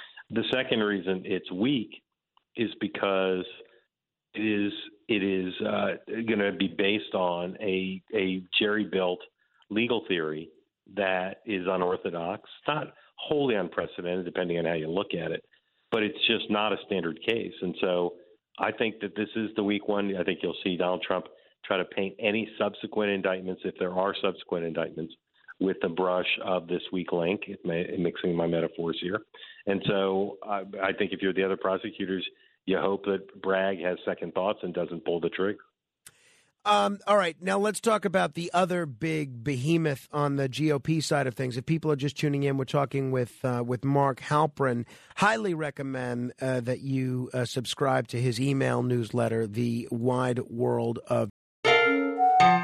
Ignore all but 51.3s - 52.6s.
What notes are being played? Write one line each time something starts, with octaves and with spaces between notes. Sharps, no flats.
A4 A#4 F5
C#4
F#5
F3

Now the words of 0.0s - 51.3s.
The second reason it's weak is because it is it is uh, going to be based on a a jerry built legal theory that is unorthodox, not wholly unprecedented, depending on how you look at it, but it's just not a standard case. And so I think that this is the weak one. I think you'll see Donald Trump try to paint any subsequent indictments, if there are subsequent indictments, with the brush of this weak link, may, mixing my metaphors here. And so I, I think if you're the other prosecutors, you hope that Bragg has second thoughts and doesn't pull the trigger. Um, all right, now let's talk about the other big behemoth on the GOP side of things. If people are just tuning in, we're talking with uh, with Mark Halperin. Highly recommend uh, that you uh, subscribe to his email newsletter, The Wide World of